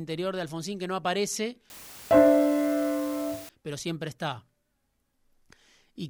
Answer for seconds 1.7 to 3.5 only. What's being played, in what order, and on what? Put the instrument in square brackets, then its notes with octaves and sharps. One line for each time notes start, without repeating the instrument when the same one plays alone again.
[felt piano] D4 C5 E5